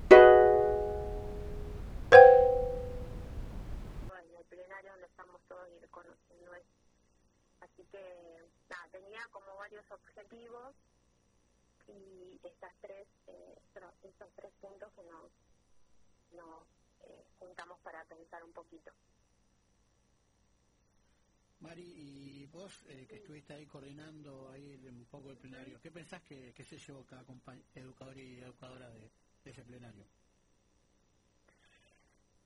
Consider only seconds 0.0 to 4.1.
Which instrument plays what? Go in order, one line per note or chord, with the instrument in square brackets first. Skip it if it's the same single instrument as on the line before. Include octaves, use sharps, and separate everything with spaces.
[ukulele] F#4 G#4 B4 D#5
[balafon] B4 C5 F#5 G5